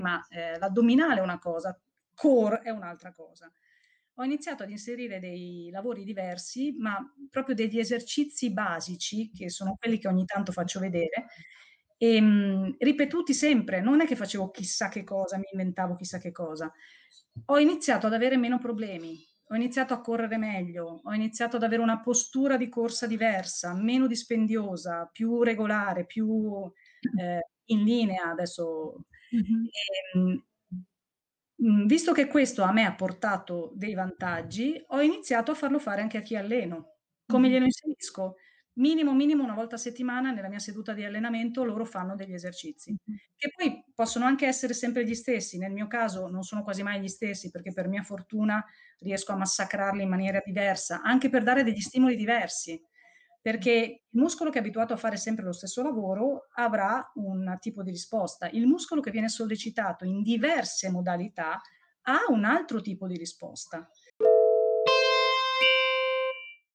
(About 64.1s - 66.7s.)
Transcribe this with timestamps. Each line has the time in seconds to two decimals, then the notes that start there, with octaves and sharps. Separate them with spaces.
64.20 A4 B4 E5
64.87 C5
65.61 D7 F7 F#7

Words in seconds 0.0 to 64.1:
ma eh, l'addominale è una cosa, core è un'altra cosa ho iniziato ad inserire dei lavori diversi, ma proprio degli esercizi basici, che sono quelli che ogni tanto faccio vedere, e, mh, ripetuti sempre, non è che facevo chissà che cosa, mi inventavo chissà che cosa. Ho iniziato ad avere meno problemi, ho iniziato a correre meglio, ho iniziato ad avere una postura di corsa diversa, meno dispendiosa, più regolare, più eh, in linea adesso. Mm-hmm. E, Mm, visto che questo a me ha portato dei vantaggi, ho iniziato a farlo fare anche a chi alleno. Come mm. glielo inserisco? Minimo, minimo una volta a settimana nella mia seduta di allenamento loro fanno degli esercizi, mm. che poi possono anche essere sempre gli stessi. Nel mio caso non sono quasi mai gli stessi perché per mia fortuna riesco a massacrarli in maniera diversa, anche per dare degli stimoli diversi perché il muscolo che è abituato a fare sempre lo stesso lavoro avrà un tipo di risposta. Il muscolo che viene sollecitato in diverse modalità ha un altro tipo di risposta.